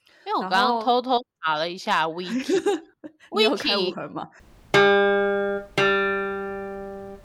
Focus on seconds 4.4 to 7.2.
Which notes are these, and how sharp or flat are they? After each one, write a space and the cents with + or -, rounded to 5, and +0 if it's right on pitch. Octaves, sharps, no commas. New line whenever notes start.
G3 +35
G3 +5